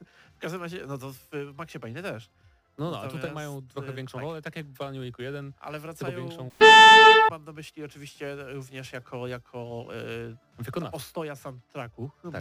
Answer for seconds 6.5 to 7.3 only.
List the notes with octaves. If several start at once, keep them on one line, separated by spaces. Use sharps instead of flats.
A4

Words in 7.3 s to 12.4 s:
mam na myśli oczywiście również jako, jako e, ostoja soundtracku, Tak.